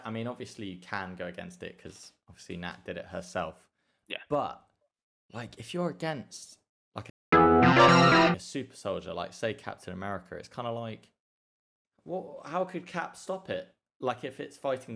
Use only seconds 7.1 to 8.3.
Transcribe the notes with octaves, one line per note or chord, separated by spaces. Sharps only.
F2 E3 B3 G#4 E6
C3 F3
F4 B4 C#5 D5 A#5 D6
F3 E6 F6 A#6
F3 E4 G4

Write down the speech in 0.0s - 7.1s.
I mean, obviously you can go against it because obviously Nat did it herself. Yeah. But like, if you're against like